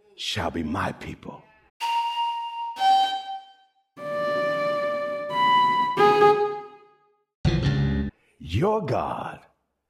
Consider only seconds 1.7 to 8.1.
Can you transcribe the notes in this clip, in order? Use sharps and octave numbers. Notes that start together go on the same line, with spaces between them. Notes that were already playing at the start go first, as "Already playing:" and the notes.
A#5
G5
D5
B5
G#4
G1 C2 E3 F3
C#2 G2 C#3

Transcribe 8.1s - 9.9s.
Your God,